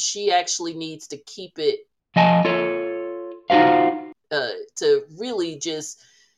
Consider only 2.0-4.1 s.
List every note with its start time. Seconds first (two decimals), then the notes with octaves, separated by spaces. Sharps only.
2.16 F3 D#5 G#5 A5
2.45 F4 A4 C#5
3.50 D#4 F4 F#4 C5 F5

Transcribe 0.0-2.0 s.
She actually needs to keep it